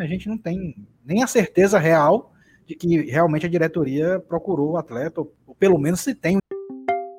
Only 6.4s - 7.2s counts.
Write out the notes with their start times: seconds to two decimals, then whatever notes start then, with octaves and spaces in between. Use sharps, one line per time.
6.51 G4
6.70 C4
6.88 G4 F5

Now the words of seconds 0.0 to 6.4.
A gente não tem nem a certeza real de que realmente a diretoria procurou o atleta, ou, ou pelo menos se tem um